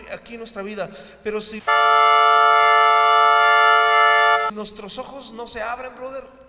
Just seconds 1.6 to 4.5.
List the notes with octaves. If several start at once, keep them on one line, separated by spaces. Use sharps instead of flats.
A4 D5 F5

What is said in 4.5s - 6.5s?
nuestros ojos no se abren, brother,